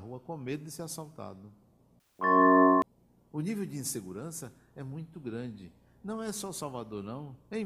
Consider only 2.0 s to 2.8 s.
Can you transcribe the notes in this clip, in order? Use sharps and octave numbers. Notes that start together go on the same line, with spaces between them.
F#2 C6 C#6 A6